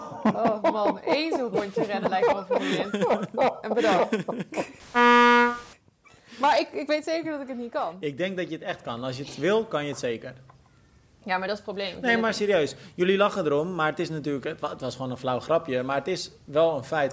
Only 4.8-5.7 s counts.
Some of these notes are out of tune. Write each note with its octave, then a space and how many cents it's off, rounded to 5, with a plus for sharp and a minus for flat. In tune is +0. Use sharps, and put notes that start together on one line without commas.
B3 -45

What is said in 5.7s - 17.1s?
Maar ik, ik weet zeker dat ik het niet kan. Ik denk dat je het echt kan. Als je het wil, kan je het zeker. Ja, maar dat is het probleem. Nee, maar serieus. Jullie lachen erom, maar het is natuurlijk... Het was gewoon een flauw grapje, maar het is wel een feit.